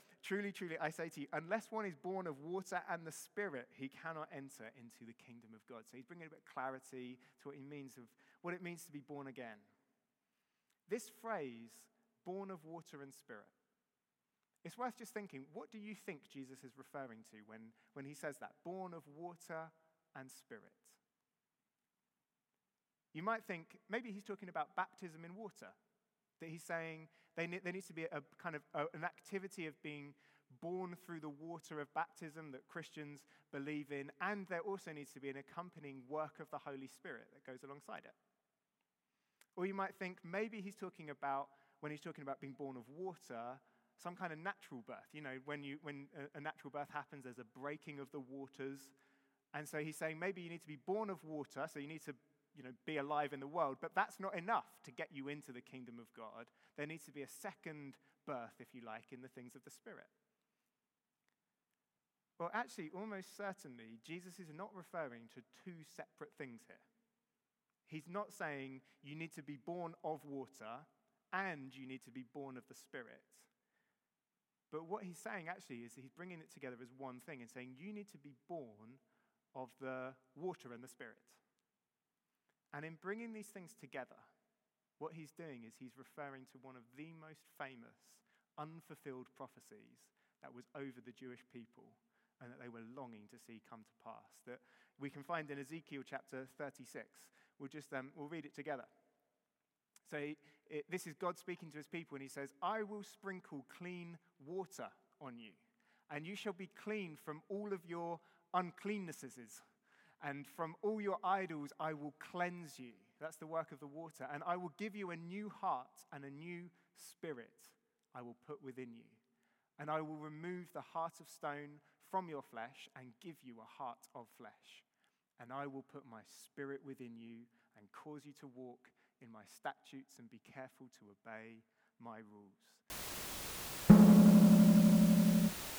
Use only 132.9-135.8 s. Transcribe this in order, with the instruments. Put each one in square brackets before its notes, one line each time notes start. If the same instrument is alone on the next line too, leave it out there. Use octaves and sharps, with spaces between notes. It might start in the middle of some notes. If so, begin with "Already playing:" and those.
[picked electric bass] F3 G#3 A3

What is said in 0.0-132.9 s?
Truly, truly, I say to you, unless one is born of water and the Spirit, he cannot enter into the kingdom of God. So, he's bringing a bit of clarity to what, he means of, what it means to be born again. This phrase, born of water and spirit, it's worth just thinking what do you think Jesus is referring to when, when he says that? Born of water and spirit. You might think maybe he's talking about baptism in water, that he's saying there needs to be a, kind of a, an activity of being born through the water of baptism that Christians believe in, and there also needs to be an accompanying work of the Holy Spirit that goes alongside it. Or you might think maybe he's talking about, when he's talking about being born of water, some kind of natural birth. You know, when, you, when a, natural birth happens, there's a breaking of the waters. And so he's saying maybe you need to be born of water, so you need to you know, be alive in the world, but that's not enough to get you into the kingdom of God. There needs to be a second birth, if you like, in the things of the Spirit. Well, actually, almost certainly, Jesus is not referring to two separate things here. He's not saying you need to be born of water and you need to be born of the Spirit. But what he's saying actually is he's bringing it together as one thing and saying you need to be born of the water and the Spirit. And in bringing these things together, what he's doing is he's referring to one of the most famous unfulfilled prophecies that was over the Jewish people and that they were longing to see come to pass. That we can find in Ezekiel chapter 36. We'll just um, we'll read it together. So he, it, this is God speaking to his people, and he says, I will sprinkle clean water on you, and you shall be clean from all of your uncleannesses, and from all your idols I will cleanse you. That's the work of the water. And I will give you a new heart and a new spirit I will put within you. And I will remove the heart of stone from your flesh and give you a heart of flesh. And I will put my spirit within you and cause you to walk in my statutes and be careful to obey my rules.